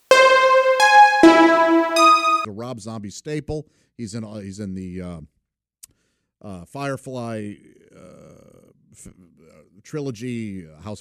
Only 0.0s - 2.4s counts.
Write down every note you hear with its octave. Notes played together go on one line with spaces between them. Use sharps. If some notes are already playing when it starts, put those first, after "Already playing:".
C5
G#5
E4
D#6